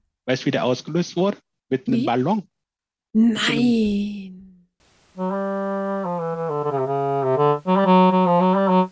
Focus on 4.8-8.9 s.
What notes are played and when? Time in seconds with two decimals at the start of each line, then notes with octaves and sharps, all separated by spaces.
5.17 F#3
5.32 G3
6.05 F3
6.20 E3
6.35 E3
6.50 D3
6.64 D3
6.72 C#3
6.79 C3
6.86 C#3
7.23 C3
7.37 D3
7.67 F#3
7.77 G3
7.86 F#3
8.11 F#3
8.26 F3
8.41 F#3
8.56 G3
8.70 F#3